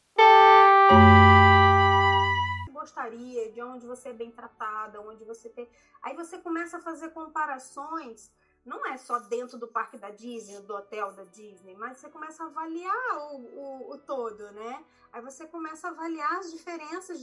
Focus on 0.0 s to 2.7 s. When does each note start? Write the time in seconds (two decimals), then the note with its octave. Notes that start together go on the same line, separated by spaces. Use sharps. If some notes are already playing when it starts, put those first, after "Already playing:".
0.19 G4 A4
0.90 F#2 A3 C#5 B5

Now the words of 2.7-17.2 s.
gostaria, de onde você é bem tratada, onde você tem. Aí você começa a fazer comparações não é só dentro do parque da Disney, do hotel da Disney, mas você começa a avaliar o, o, o todo, né? Aí você começa a avaliar as diferenças